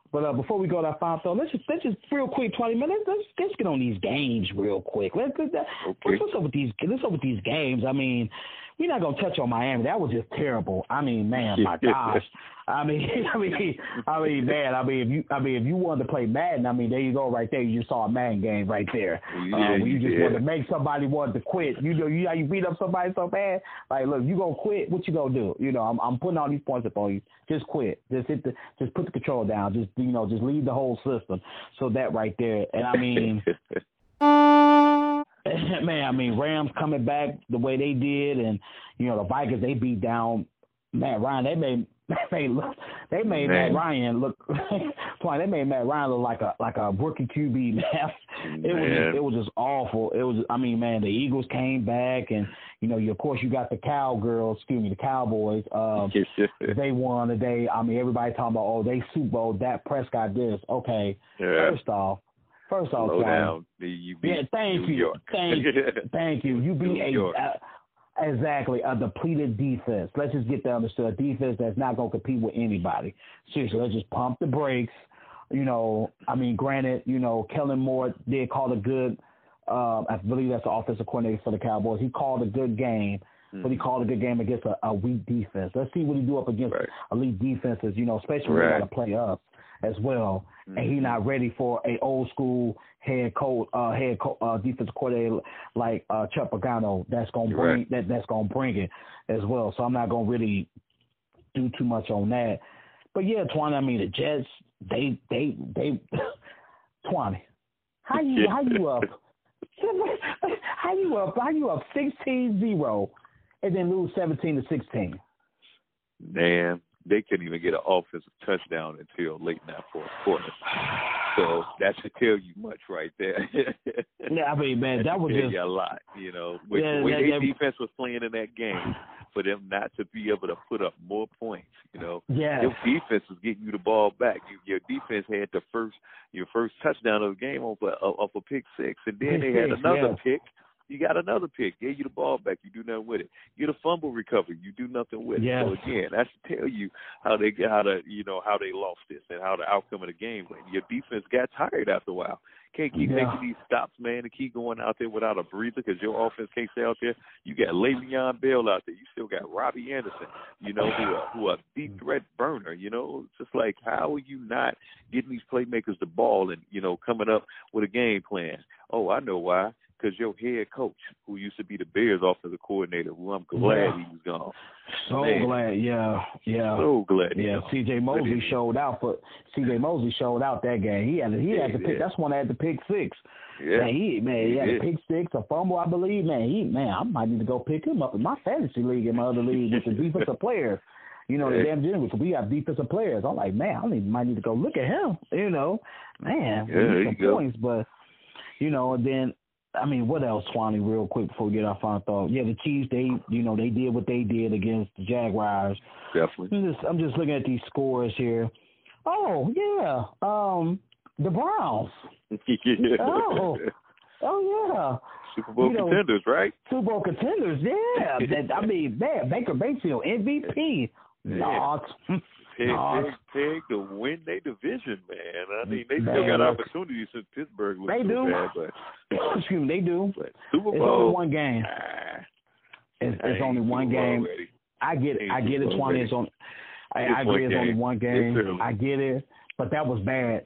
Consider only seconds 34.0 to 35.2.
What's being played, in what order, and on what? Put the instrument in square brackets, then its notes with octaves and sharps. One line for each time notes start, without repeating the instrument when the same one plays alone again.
[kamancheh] D4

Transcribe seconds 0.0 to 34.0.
But uh, before we go to our final thought, let's just let's just real quick, twenty minutes. Let's let's get on these games real quick. Let's let's, okay. let's go with these let's go with these games. I mean, we're not gonna touch on Miami. That was just terrible. I mean, man, my gosh. I mean, I mean, I mean, man. I mean, if you, I mean, if you wanted to play Madden, I mean, there you go, right there. You just saw a Madden game right there. Yeah, uh, you, you just did. wanted to make somebody want to quit. You know, you how you beat up somebody so bad. Like, look, you gonna quit? What you gonna do? You know, I'm, I'm putting all these points up on you. Just quit. Just hit the, just put the control down. Just, you know, just leave the whole system. So that right there, and I mean.